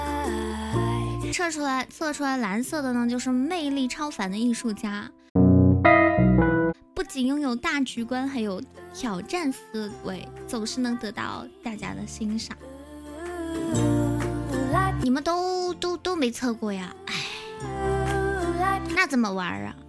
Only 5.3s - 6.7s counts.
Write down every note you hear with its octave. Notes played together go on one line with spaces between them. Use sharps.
F#2 B2
E4 D#5 F5 D#6 B6
B1
E3 B4